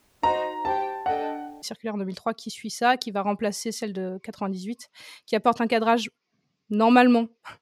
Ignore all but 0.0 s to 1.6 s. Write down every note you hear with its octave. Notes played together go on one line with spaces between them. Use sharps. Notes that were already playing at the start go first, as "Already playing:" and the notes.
D#4 F#4 C5 A#5
G4 C5 G5 A5
D4 A4 D#5 F#5 G5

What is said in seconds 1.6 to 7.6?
circulaire en 2003 qui suit ça, qui va remplacer celle de 98, qui apporte un cadrage normalement,